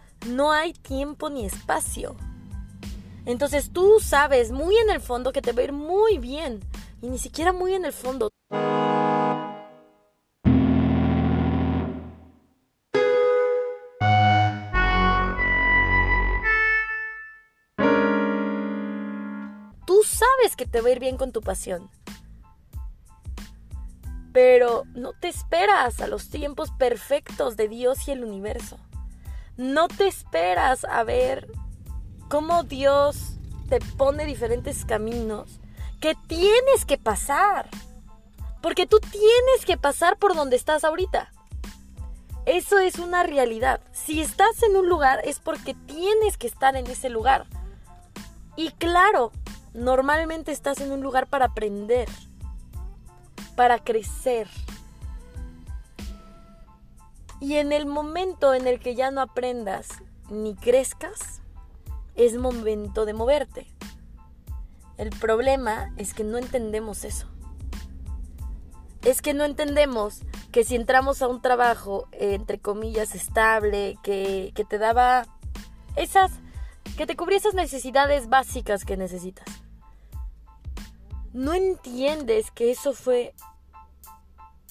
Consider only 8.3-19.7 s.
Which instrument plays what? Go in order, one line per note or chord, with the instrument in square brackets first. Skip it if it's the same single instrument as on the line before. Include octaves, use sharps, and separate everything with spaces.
[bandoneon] D#3 G#3 B3 G#4
[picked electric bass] E2 B2 A3 C4
[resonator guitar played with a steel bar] G#4 [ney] B4
[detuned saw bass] G#2 [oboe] F#5
[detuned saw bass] F#1 [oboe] F#4
[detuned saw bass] F#1 [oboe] B5
[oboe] A4
[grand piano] G#3 C#4 D4 A#4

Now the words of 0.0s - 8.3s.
no hay tiempo ni espacio. Entonces tú sabes muy en el fondo que te va a ir muy bien. Y ni siquiera muy en el fondo.